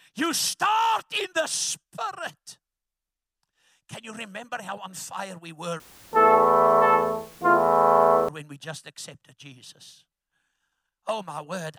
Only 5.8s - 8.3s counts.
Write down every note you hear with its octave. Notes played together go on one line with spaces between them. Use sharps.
E2 E3 A3 A4
A4
E2 E3 A3 F4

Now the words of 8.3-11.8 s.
when we just accepted Jesus? Oh my word,